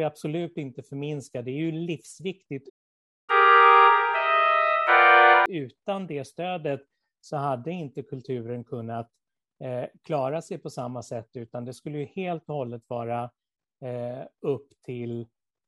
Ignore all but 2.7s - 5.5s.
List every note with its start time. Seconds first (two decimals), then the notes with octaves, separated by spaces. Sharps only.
3.29 G4 G#4 A#4 A#5
4.14 D#5 E5
4.87 F4 A#4 B4 D5 F#5 G5